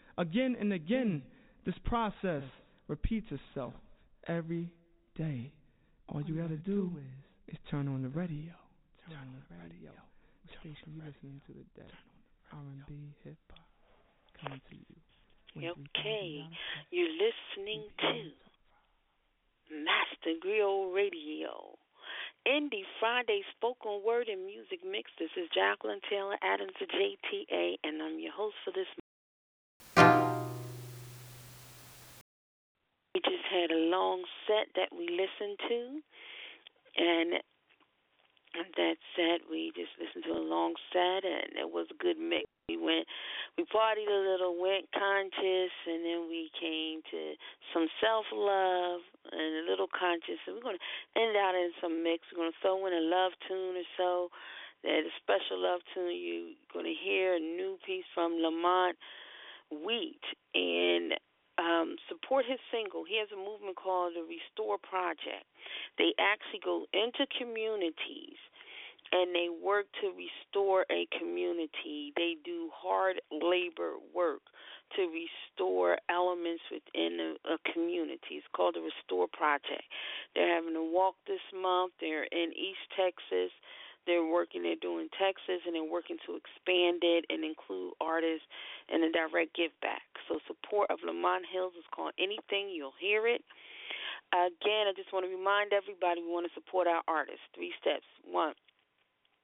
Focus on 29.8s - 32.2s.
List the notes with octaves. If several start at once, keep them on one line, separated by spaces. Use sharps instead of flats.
B2 D#4 F4 G4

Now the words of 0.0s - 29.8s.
Again and again, this process repeats itself every day. All you gotta do is turn on the radio. Turn on the radio. What station you listening to the today? R&B, hip hop, coming to you. Okay, you're listening to Master Griot Radio. Indie Friday spoken word and music mix. This is Jacqueline Taylor Adams of JTA, and I'm your host for this.